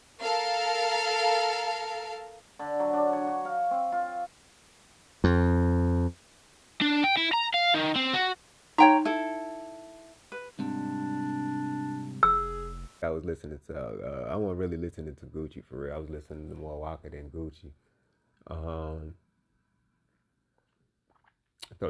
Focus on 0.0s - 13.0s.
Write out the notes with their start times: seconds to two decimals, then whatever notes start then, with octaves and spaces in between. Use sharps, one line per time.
0.22 A4 A#4 F5
2.59 D3
2.80 F#3
2.93 D4
3.13 C#5
3.27 F#4
3.45 F5
3.71 C4
3.92 F4
5.24 F2
6.81 D4
7.04 G5
7.17 E4
7.33 A#5
7.54 F5
7.74 D#3
7.96 C4
8.13 F#4
8.78 D#4 C#5 G5 A#5
9.05 E4 A4
10.32 B4
10.59 C2 G#2 C3 D4
12.23 F1 G#4 E6